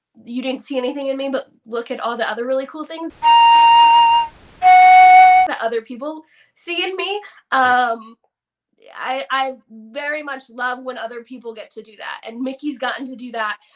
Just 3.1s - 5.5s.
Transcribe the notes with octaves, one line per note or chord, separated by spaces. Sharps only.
A#5
F#5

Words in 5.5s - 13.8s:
that other people see in me. Um, I, I very much love when other people get to do that. And Mickie's gotten to do that.